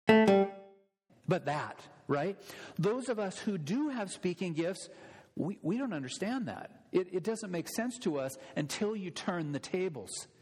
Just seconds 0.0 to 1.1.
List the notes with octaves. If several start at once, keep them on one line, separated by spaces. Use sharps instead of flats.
A3
G3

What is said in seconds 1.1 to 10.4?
but that, right? Those of us who do have speaking gifts, we, we don't understand that. It, it doesn't make sense to us until you turn the tables.